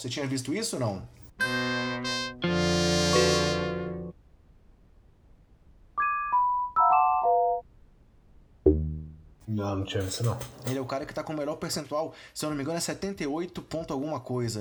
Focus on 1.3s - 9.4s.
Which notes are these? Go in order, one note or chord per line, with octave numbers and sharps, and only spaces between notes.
B2 C5 G6
C5
F2 D3 F3 F4
F#4 B4 C#6
D6 G#6 D#7
B5
F5 F#5 A#5 B5 E6
F#5 A5 C6 D6 E7
B4 F5 A#5
D#2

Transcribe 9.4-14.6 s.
Não, não tinha isso não. Ele é o cara que tá com o melhor percentual, se eu não me engano, é 78 ponto alguma coisa.